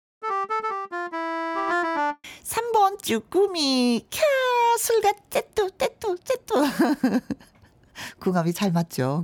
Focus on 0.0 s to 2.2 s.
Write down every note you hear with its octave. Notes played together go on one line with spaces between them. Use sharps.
A4
G4
A4
A4
G4
F4
E4
G4
F4
E4
D4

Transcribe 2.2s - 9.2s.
3번 쭈꾸미, 캬, 술같, 떼뚜, 떼뚜, 떼뚜. 궁합이 잘 맞죠.